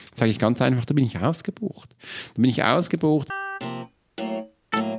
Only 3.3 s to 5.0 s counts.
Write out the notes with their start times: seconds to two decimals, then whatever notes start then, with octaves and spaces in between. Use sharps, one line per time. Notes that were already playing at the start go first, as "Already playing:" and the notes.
Already playing: G4
3.61 C3 F3 A#3
4.18 A2 F#3 A#3
4.73 A2 F#3 A#3 A4